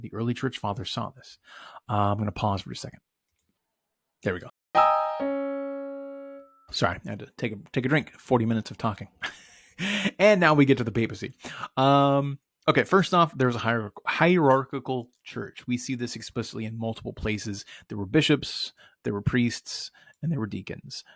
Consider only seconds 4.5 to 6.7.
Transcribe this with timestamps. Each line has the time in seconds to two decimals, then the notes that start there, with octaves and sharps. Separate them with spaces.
4.75 D#5 G5 G#5 A#5 D#6 E6
5.20 C#4